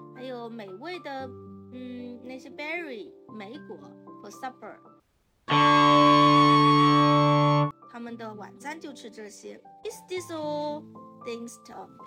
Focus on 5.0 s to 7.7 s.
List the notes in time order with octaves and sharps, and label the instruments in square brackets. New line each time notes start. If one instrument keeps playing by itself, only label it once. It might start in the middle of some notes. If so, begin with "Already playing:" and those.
[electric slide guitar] D3 [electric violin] C#6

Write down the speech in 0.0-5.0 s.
还有美味的，嗯，那些 berry 莓果 for supper，